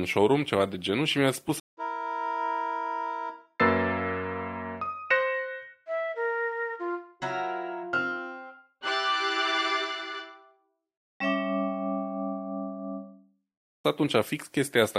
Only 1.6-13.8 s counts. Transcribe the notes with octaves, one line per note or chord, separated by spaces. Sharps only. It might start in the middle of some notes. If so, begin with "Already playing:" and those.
E4 A#4
F#2 A#3 B4 E6 A6 C7
D#6
C5 F#6 A#6 C#7 E7
E5
A#4
F4
F#3 E4 F4 A#4
C4 F6
E4 G4 D6 F#6 A6 C7
G3 C#4 C#5 E5 G5 D6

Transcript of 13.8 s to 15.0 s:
atunci fix chestia asta,